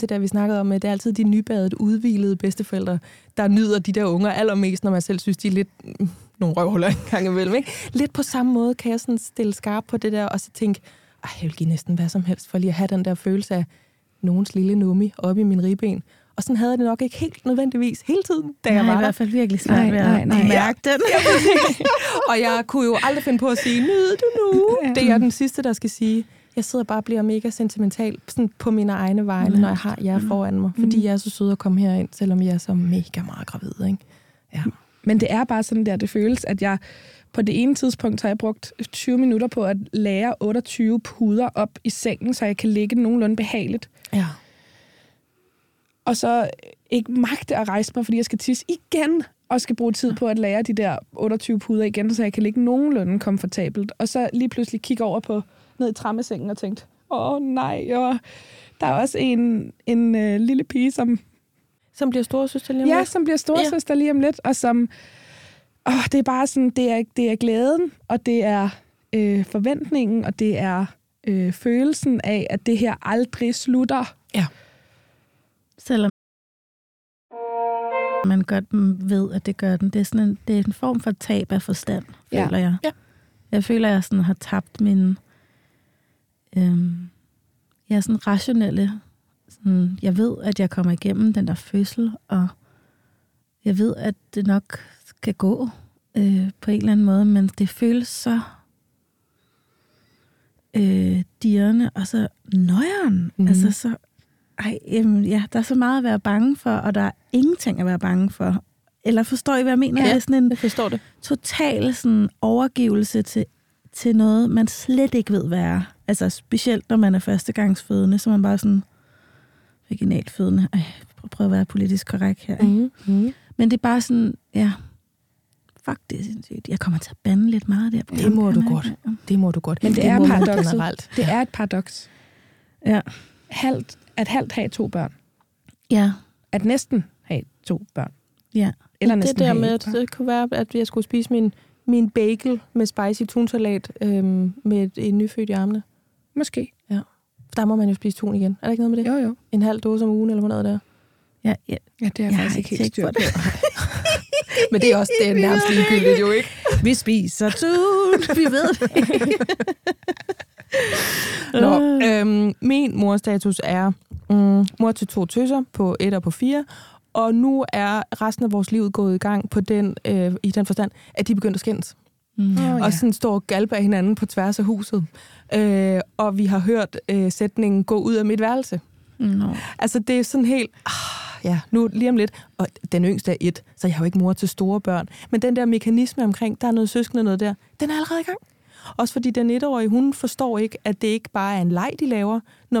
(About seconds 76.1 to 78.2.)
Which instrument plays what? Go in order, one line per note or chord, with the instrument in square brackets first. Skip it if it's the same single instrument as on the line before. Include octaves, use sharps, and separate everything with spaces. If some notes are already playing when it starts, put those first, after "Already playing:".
[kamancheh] A#3
[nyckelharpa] C5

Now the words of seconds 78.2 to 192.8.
man godt ved, at det gør den. Det er, sådan en, det er en form for tab af forstand, Ja. føler jeg. Ja. Jeg føler, at jeg sådan har tabt min... Øhm, jeg er sådan rationelle... Sådan, jeg ved, at jeg kommer igennem den der fødsel, og jeg ved, at det nok skal gå øh, på en eller anden måde, men det føles så øh, dirrende, og så nøjeren. Mm. Altså så, ej, jamen, ja, der er så meget at være bange for, og der er ingenting at være bange for. Eller forstår I, hvad jeg mener? Ja, det er sådan en Jeg forstår det. total sådan, overgivelse til, til noget, man slet ikke ved, hvad er. Altså specielt, når man er førstegangsfødende, så er man bare sådan, vaginalt fødende. Ej, prøv, prøv at være politisk korrekt her. ikke? Mm. Mm. Men det er bare sådan, ja, fuck, det er sindssygt. Jeg kommer til at bande lidt meget der. Det må du godt. Det må du godt. Men det, det er paradokset. generelt. Det er et paradoks. Ja. Halvt, at halvt have to børn. Ja, At næsten have to børn. ja. Eller det næsten der have med, at det kunne være, at jeg skulle spise min, min bagel med spicy tunsalat øhm, med en nyfødt i armene. Måske. Der må man jo spise tun igen. Er der ikke noget med det? Jo, jo. En halv dose om ugen, eller hvad noget der? ja, ja. Ja, det er Jeg faktisk ikke helt styr på. Men det er også det er nærmest ligegyldigt jo, ikke? Vi spiser tun, vi ved det. Nå, øhm, min morstatus er mm, mor til to tøser på et og på fire, og nu er resten af vores liv gået i gang på den, øh, i den forstand, at de begyndte at skændes. Mm. Åh, Og sådan står og galpe af hinanden på tværs af huset. Øh, og vi har hørt øh, sætningen gå ud af mit værelse. Nå. Altså, det er sådan helt... Ah, ja, nu lige om lidt. Og den yngste er et, så jeg har jo ikke mor til store børn. Men den der mekanisme omkring, der er noget søskende noget der, den er allerede i gang. Også fordi den etårige, hun forstår ikke, at det ikke bare er en leg, de laver. Når